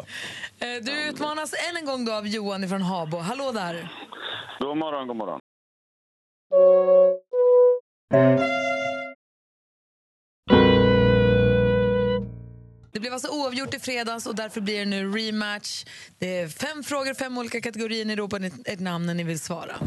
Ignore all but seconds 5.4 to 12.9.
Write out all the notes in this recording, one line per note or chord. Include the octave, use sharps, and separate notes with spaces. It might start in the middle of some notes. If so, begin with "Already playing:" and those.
F#3 F#4 C5 C#5
B4
C3 C4 C#5 E5
F5
A#1 F2 G3 F#4 A#4 B4